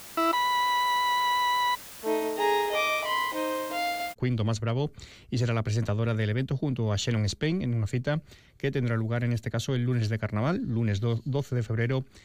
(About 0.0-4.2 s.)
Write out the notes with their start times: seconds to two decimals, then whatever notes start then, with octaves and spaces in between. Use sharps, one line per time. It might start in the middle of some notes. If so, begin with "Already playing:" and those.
0.17 E4
0.33 B5
2.03 A3 D#4
2.37 G#4 A#5
2.71 D#5 D6
3.04 B5 C6
3.34 D#4 C5
3.72 F5